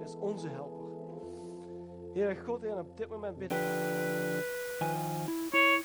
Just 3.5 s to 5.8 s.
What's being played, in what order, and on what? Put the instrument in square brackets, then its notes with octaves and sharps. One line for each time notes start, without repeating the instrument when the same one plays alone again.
[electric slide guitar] D3 F3 G4 [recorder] B4
[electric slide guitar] D#3 F3 G#5
E4
[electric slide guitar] E4 [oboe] C#5